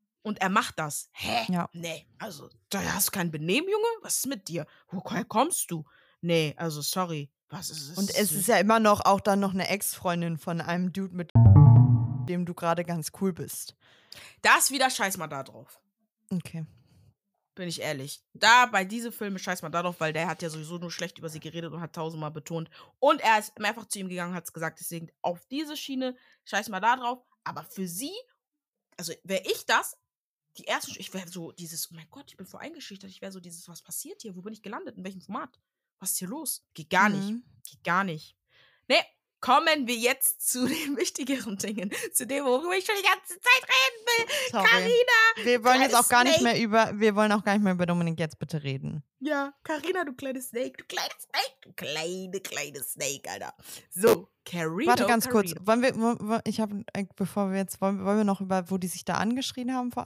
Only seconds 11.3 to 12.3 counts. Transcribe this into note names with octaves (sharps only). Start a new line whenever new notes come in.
A#2
G2
D3
A#2
B2